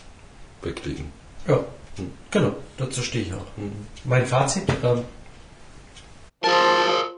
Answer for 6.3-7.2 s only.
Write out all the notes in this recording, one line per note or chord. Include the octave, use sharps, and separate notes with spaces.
F3 G#4 A#4 A5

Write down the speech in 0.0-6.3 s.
weglegen. Ja, Hm. genau, dazu stehe ich auch. Mhm. Mein Fazit, ähm,